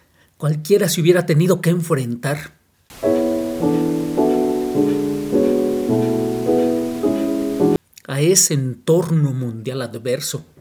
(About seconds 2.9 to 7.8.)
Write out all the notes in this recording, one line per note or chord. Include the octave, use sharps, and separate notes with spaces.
B3 E4 G#4 C#5 E5
E3 B3 D4 A4
B3 D4 F#4 A4 E5
D3 G#3 D4
G#3 B3 D4 F#4 C#5
B2 A3 E4
B3 E4 G#4 B4
G#3 C#4 E4 G#4
E3 G#3 D4 F#4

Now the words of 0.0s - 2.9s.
cualquiera se hubiera tenido que enfrentar